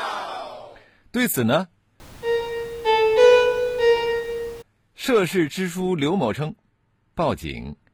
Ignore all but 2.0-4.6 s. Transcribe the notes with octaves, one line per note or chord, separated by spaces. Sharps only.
A#4
A4
B4
A#4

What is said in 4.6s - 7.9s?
涉事支书刘某称，报警